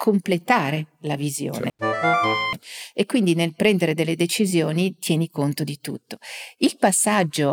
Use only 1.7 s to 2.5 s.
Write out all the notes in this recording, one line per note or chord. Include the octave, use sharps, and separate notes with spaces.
A2 D5
E5
E3 F5
D6
A2 C6